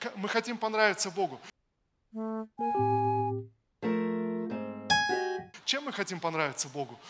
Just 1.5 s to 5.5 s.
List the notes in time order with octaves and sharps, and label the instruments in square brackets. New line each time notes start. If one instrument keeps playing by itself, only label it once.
[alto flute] A3
[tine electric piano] A#3 A#4 [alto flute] G#5
[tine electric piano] A2 C4 G4
[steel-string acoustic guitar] F3 A3 A#4
G#2 C4
[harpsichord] G#5
[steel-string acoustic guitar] F#4 G4 D#5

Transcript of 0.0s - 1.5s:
мы хотим понравиться Богу.